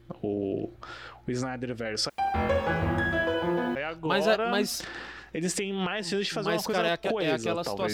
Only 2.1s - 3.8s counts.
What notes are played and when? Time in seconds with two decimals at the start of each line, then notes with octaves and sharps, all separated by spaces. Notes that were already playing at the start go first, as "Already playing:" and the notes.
2.18 G5
2.34 F1
2.49 C#5
2.66 E3
2.81 G1
2.98 G#6
3.13 E4
3.27 B4
3.42 F3
3.57 B3